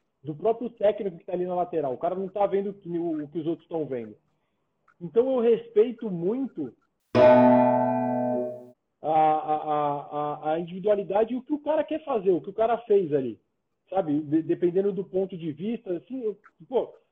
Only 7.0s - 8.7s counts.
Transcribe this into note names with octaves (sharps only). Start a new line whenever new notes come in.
B2 A3